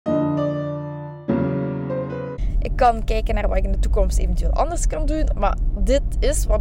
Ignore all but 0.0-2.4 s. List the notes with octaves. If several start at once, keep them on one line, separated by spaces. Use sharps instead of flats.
F2 D3 F3 D#5
D5
E2 C#3 F#3 A#3 C#4
C5
B4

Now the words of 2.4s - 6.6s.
Ik kan kijken naar wat ik in de toekomst eventueel anders kan doen. Maar dit is wat